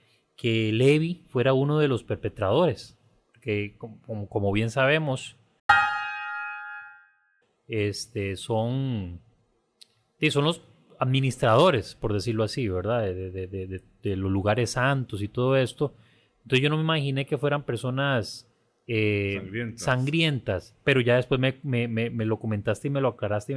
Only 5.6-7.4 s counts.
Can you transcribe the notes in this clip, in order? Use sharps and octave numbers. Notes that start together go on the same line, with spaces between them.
G#5 D#6 F6 G6 A#6